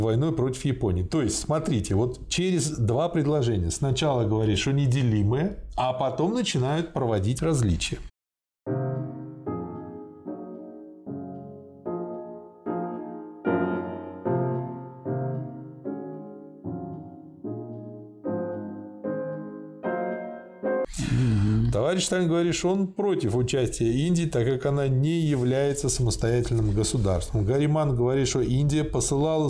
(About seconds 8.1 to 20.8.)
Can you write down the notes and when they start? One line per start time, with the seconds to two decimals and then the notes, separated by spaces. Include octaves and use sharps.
8.67 C3 D#3 A#3
9.46 F2 D#3 A#3 D#4 G#4
10.25 F#3 A#3 D#4 G#4 C#5
11.06 F#2 C#3 G#3
11.86 F3 A#3 F4 G#4 D#5
12.66 F3 A#3 D#4 G#4
13.45 F#2 F3 A#3 D#4 A#4
14.25 C3 F3 A#3
15.05 C3 D#3 A#3
15.84 D#3 G#3 C#4 F#4
16.64 F2 D#3 F#3 C#4 F4
17.44 A#2 G#3 D#4 G#4 D#5
18.24 G#2 F3 C4 D#4
19.04 D#3 G#3 C4
19.83 F#3 A#3 F4 C5 D#5
20.63 G#3 C4 F#4 C5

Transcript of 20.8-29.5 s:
Угу. Товарищ Сталин говорит, что он против участия Индии, так как она не является самостоятельным государством. Гарриман говорит, что Индия посылала